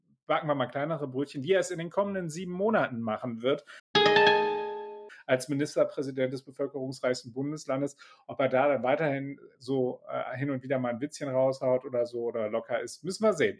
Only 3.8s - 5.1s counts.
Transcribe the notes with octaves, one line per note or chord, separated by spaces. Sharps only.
G#4
D#5
A5
G#5